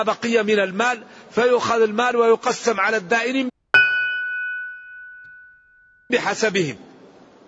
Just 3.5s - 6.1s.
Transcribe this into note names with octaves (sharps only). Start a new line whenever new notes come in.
F#6 D#7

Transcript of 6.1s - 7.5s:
بحسبهم.